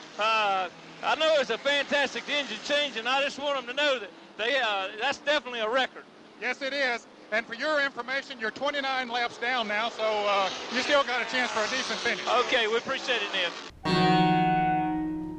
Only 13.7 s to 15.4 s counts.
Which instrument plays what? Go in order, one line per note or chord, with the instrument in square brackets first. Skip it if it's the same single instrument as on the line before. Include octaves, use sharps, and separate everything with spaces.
[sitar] D#3 [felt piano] F3 F#3 [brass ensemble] A#3 D#4 F#5